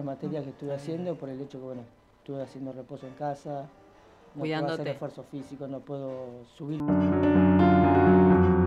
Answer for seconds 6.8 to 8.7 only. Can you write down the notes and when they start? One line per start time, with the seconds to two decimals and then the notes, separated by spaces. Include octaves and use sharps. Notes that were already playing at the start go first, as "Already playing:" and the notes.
Already playing: D3
6.88 F#2 D4
7.12 F#3
7.23 D4
7.35 F#2
7.59 D3 F4
7.83 F#2
7.95 F#4
8.07 F#3
8.30 F2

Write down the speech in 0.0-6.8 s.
materias que estuve haciendo por el hecho que, bueno, estuve haciendo reposo en casa, no puedo hacer esfuerzo físico, no puedo subir